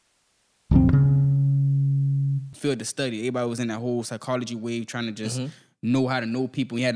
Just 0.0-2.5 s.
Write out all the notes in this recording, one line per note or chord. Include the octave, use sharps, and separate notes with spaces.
D1 B1 F2 C4
C#3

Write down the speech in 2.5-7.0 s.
field to study. Everybody was in that whole psychology wave trying to just know how to know people. We had